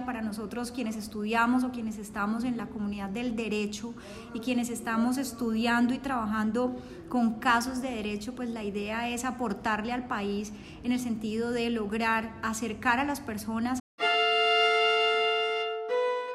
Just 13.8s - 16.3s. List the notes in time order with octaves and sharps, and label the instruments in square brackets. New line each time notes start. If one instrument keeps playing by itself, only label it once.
[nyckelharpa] A4 F5
B4